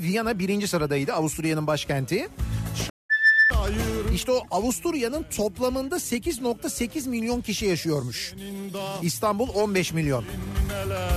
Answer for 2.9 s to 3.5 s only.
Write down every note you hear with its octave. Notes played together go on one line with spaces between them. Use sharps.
A6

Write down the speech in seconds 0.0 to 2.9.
Viyana birinci sıradaydı Avusturya'nın başkenti.